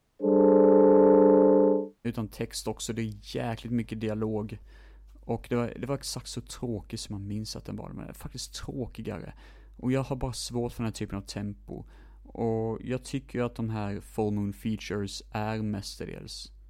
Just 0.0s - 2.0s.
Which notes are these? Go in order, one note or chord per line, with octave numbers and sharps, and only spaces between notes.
G3 D4 G#4 A4 C5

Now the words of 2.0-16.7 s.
utan text också, det är jäkligt mycket dialog. Och det var, det var exakt så tråkigt som man minns att den var, men faktiskt tråkigare. Och jag har bara svårt för den här typen av tempo. Och jag tycker ju att de här Full Moon Features är mestadels